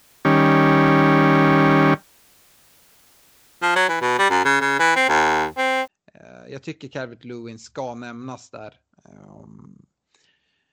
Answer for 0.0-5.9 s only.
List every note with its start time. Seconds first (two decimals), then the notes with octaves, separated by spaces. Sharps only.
0.25 D#3 G3 C#4
3.62 F3
3.76 F#3
3.89 E3
4.01 B2
4.18 G3
4.30 F#2
4.45 C#3
4.61 C#3
4.79 E3
4.96 C4
5.09 D#2
5.57 C4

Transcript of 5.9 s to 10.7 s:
Eh, jag tycker Calvert Lewin ska nämnas där. Um,